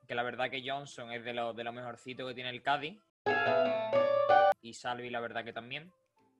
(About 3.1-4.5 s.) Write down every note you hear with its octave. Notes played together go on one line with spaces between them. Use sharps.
G#4 A4 F5
B3 E5 F5
A3
C#5 D5
D5 F#5 G5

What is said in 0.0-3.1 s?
Que la verdad que Johnson es de lo, de lo mejorcito que tiene el Cádiz.